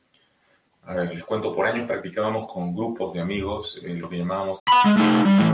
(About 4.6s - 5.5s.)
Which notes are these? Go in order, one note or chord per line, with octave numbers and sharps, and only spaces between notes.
F#5 B5
G#3
A3 D#4
G3
A2 E3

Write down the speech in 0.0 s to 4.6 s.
A ver, les cuento, por años practicábamos con grupos de amigos eh, lo que llamábamos